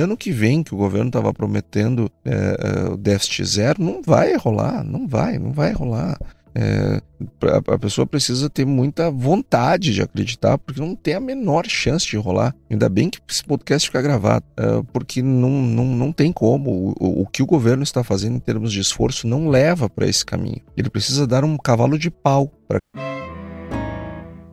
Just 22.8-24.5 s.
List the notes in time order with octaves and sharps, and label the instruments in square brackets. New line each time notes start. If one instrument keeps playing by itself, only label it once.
[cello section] C#3 C5 E5
E2 E3 G3
[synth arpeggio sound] B1 A2 [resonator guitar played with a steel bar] C#4 D#4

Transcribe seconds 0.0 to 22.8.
ano que vem que o governo estava prometendo é, é, déficit zero, não vai rolar, não vai, não vai rolar. É, a pessoa precisa ter muita vontade de acreditar, porque não tem a menor chance de rolar. Ainda bem que esse podcast fica gravado, é, porque não, não, não tem como. O, o que o governo está fazendo em termos de esforço não leva para esse caminho. Ele precisa dar um cavalo de pau para